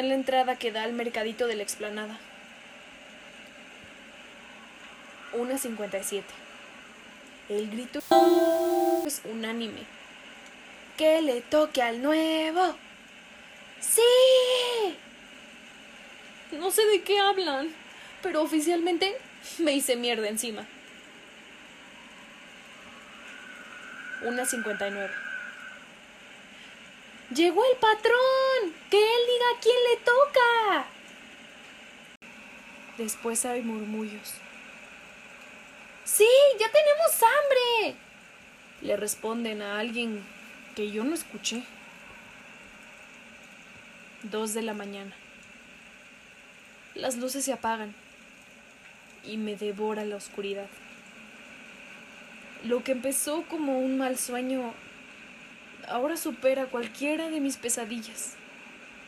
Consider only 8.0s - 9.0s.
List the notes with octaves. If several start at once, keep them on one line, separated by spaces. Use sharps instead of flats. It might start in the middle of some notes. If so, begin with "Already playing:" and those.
E4 F4 E5 G5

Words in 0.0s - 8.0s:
en la entrada que da al mercadito de la explanada. Una cincuenta y siete. El grito